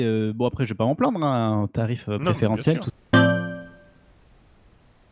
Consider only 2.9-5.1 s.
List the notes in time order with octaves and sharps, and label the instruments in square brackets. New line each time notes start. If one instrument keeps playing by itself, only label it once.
[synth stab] A2 F3 C4 D5 G6